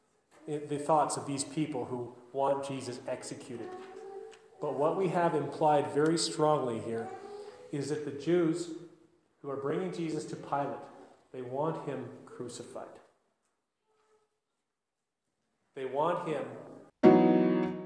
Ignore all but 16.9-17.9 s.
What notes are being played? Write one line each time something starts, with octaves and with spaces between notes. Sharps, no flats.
E3 F#3 B3 D#4 F#4